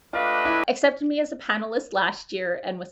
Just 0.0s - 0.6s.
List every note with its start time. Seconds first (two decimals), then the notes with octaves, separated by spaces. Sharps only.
0.13 A3 D4 F4 G4 B4 D#5
0.45 E4